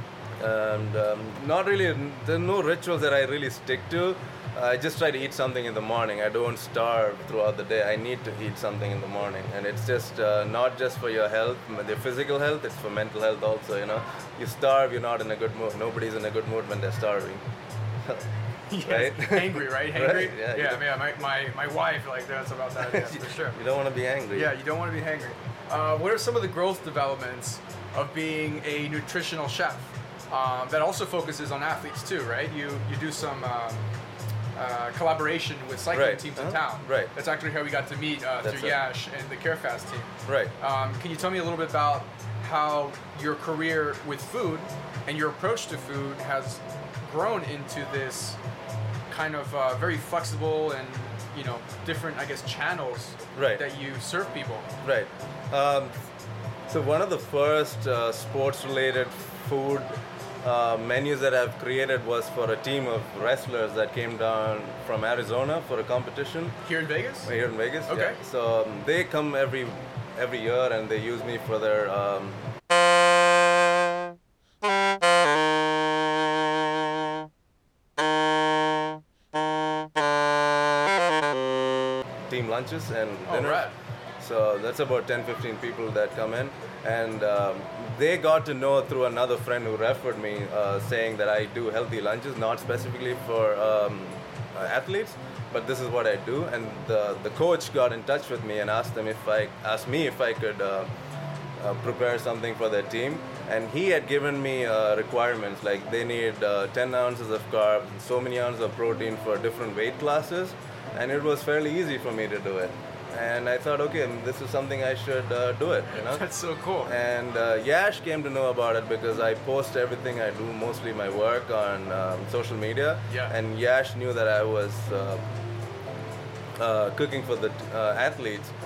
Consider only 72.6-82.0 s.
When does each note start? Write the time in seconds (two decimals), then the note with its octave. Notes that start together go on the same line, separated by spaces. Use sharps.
72.71 F3
74.64 G#3
74.69 G3
75.02 F3
75.25 D3
75.35 D#3
77.98 D3
78.01 D#3
79.35 D#3
79.96 D#3
80.01 D3
80.87 G3
80.99 F3
81.10 D#3
81.22 D3
81.34 C3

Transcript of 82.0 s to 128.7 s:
team lunches and dinner. Oh, dinners. rad. So that's about 10, 15 people that come in. And um, they got to know through another friend who referred me, uh, saying that I do healthy lunches, not specifically for um, uh, athletes, but this is what I do. And the, the coach got in touch with me and asked them if I asked me if I could uh, uh, prepare something for their team. And he had given me uh, requirements like they need uh, 10 ounces of carbs, so many ounces of protein for different weight classes, and it was fairly easy for me to do it. And I thought, okay, this is something I should uh, do it, you know. That's so cool. And uh, Yash came to know about it because I post everything I do, mostly my work on um, social media. Yeah. And Yash knew that I was uh, uh, cooking for the uh, athletes,